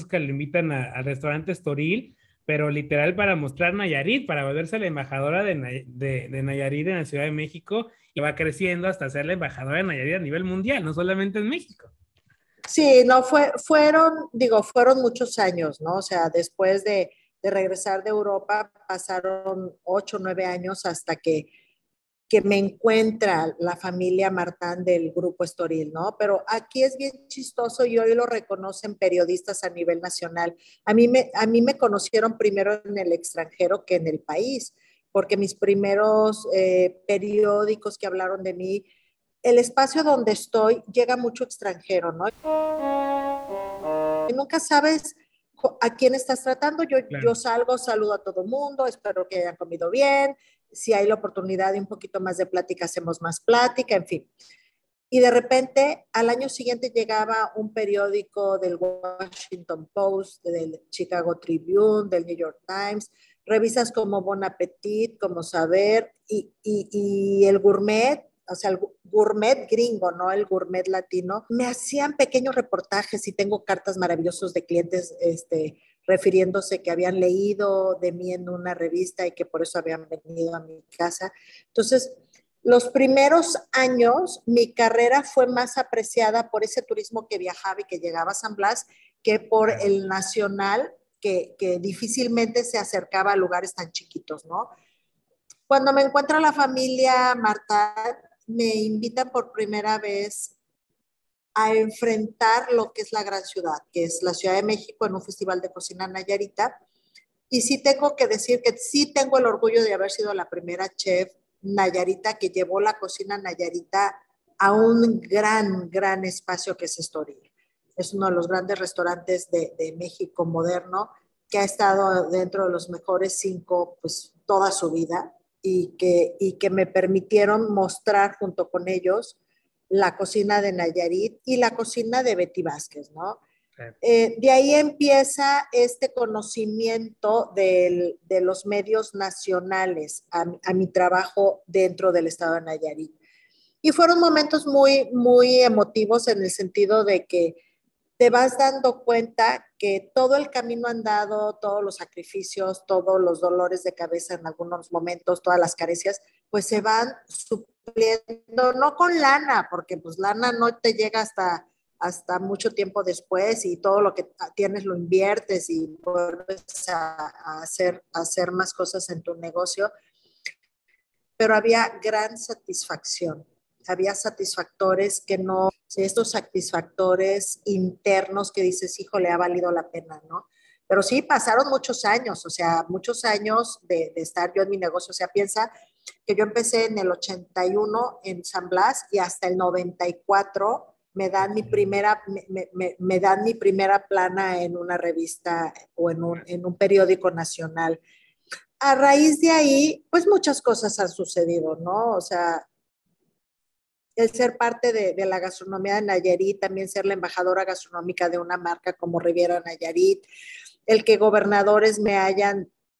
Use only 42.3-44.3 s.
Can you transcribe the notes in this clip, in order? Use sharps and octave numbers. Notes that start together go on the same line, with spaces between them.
D#4
C#4
G3
D#3